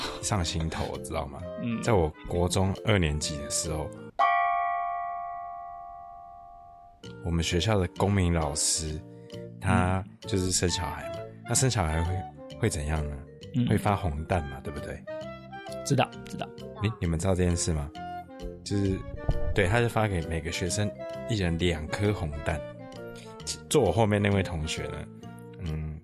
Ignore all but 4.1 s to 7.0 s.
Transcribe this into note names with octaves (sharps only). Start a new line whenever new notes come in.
F5 G5 C#6 D6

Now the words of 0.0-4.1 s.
上心头，我知道吗？嗯，在我国中二年级的时候，